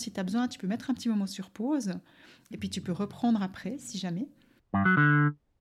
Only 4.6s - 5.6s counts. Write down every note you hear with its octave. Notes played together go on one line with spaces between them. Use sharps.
G2
F#3
D3